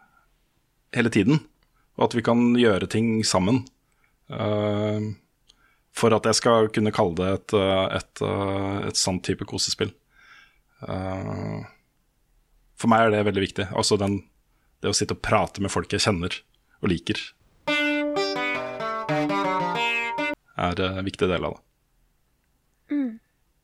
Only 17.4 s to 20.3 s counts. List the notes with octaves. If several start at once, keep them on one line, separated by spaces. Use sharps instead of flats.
D4
G4
B3
B2
A3
D3
G3
F#3
F3
A#3
D4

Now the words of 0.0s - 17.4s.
hele tiden. Og at vi kan gjøre ting sammen. Uh, for at jeg skal kunne kalle det et, et, et, et sånn type kosespill. Uh, for meg er det veldig viktig. Altså den, det å sitte og prate med folk jeg kjenner og liker,